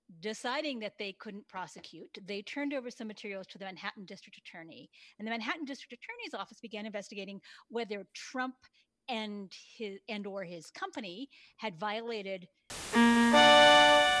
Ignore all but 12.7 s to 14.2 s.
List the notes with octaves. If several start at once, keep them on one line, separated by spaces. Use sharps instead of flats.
A#3
D4 D5 F#5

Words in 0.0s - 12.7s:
deciding that they couldn't prosecute, they turned over some materials to the Manhattan District Attorney. And the Manhattan District Attorney's office began investigating whether Trump and his and or his company had violated